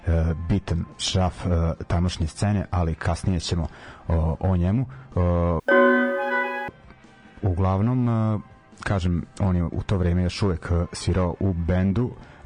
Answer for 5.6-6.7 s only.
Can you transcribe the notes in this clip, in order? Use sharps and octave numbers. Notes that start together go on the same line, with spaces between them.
B3 F#4 C#5
G#5
G4 B4
G#5